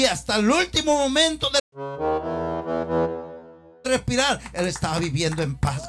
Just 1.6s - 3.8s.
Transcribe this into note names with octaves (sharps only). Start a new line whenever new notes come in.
C#3
D#2 D#3
E2 E3
E2 E3
E2 E3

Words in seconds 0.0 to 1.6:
hasta el último momento de